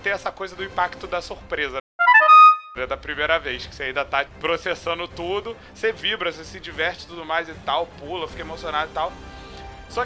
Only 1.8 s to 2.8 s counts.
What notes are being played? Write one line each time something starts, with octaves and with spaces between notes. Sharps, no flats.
F5
B5
A5
D#5
D#6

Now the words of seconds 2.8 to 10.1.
né, da primeira vez, que você ainda tá processando tudo, você vibra, você se diverte e tudo mais e tal, pula, fica emocionado e tal. Só